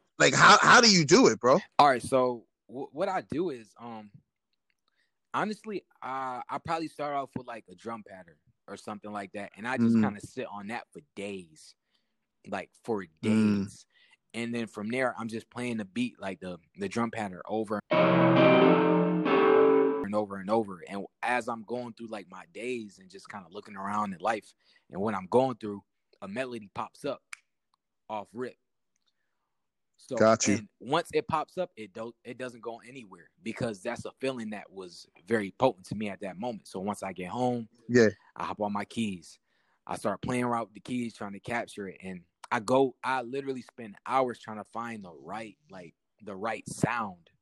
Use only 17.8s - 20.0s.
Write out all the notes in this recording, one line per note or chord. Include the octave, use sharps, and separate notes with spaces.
C3 F3 E4 C#5 D#5
F#3 C4 G4 D5 D#5
F3 D#4 A4
C#4 G4 A4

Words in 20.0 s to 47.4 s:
and over and over. And as I'm going through like my days and just kind of looking around in life, and when I'm going through, a melody pops up off rip. So Got you. and once it pops up, it don't it doesn't go anywhere because that's a feeling that was very potent to me at that moment. So once I get home, Yeah. I hop on my keys. I start playing around with the keys, trying to capture it, and I go. I literally spend hours trying to find the right, like the right sound.